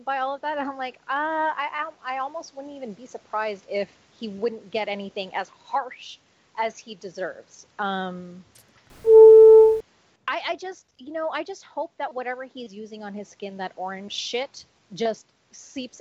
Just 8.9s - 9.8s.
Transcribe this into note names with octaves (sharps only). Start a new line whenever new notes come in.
A4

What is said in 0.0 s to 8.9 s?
by all of that. And I'm like, uh, I, I, I almost wouldn't even be surprised if he wouldn't get anything as harsh as he deserves. Um,